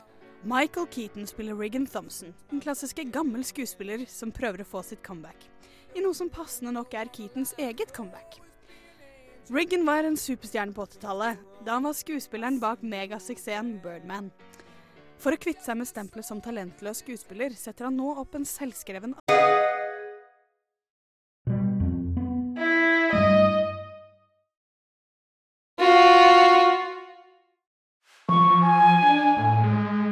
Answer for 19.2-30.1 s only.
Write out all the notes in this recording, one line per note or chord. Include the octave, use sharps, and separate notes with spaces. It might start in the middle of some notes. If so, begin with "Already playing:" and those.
G#4 B4 D#5 F5 F#5
B2 G3
F2
B3
E4
G2 G3 A3 D#5
F4 F#4
F3 C#6
G#5
D4
A2
G#3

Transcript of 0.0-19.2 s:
Michael Keaton spiller Regan Thompson, en klassiske gammel skuespiller som prøver å få sitt comeback. I noe som passende nok er Keatons eget comeback. Regan var en superstjerne på 80-tallet, da han var skuespilleren bak megasuksessen Birdman. For å kvitte seg med stempelet som talentløs skuespiller, setter han nå opp en selvskreven